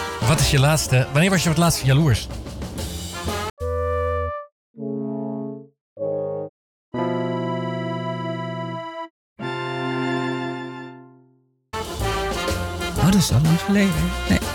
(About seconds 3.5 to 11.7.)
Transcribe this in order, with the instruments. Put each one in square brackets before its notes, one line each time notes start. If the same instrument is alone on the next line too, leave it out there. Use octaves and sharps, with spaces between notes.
[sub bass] E2 [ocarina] B4 [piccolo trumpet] D5
[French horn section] C#3 A3
G#2 D#3 C#5
[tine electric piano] B2 F3 [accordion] E4 B5
[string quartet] C3 C4 F4 F5 A5 A6